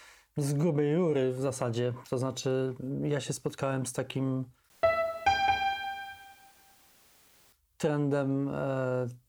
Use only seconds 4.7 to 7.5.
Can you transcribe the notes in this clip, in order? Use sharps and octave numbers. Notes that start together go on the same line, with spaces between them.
E5
G5
G5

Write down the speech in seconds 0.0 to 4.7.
z grubej rury w zasadzie. To znaczy, ja się spotkałem z takim